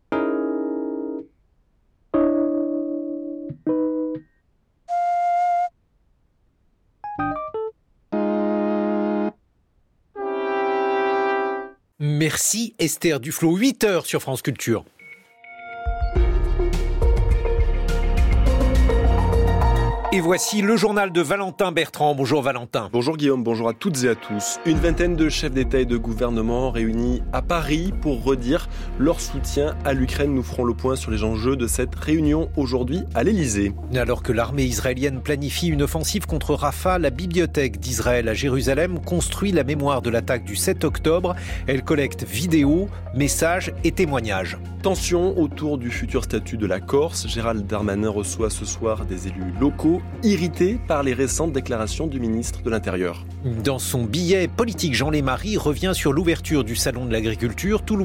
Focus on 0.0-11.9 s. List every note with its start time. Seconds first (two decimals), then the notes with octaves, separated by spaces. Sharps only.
0.12 C#4 D#4 E4 G#4 A#4
2.14 D4 E4 C#5 D#5
3.67 D#4 B4
4.89 F5
7.04 G#5
7.18 G1 D4 G5 D#6 G6
7.31 D#5 D6
7.54 A4
8.13 G#3 D#4 F4
10.18 C4 C#4 E4 G4